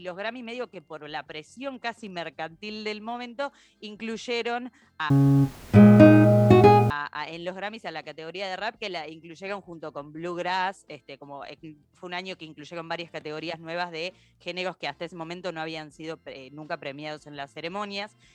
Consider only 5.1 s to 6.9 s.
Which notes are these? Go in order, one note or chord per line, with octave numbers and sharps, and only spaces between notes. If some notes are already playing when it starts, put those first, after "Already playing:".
Already playing: C#3
A#2 G#3
D#4
F#4
G#4